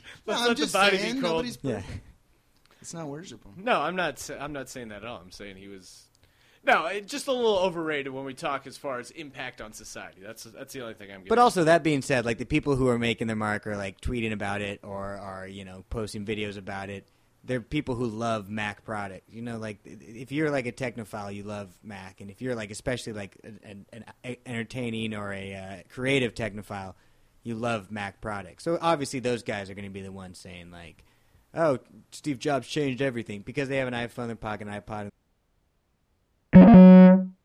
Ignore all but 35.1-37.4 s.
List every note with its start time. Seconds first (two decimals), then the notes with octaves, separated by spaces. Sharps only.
36.55 F#3
36.61 C#4
36.67 A#3
36.74 F#3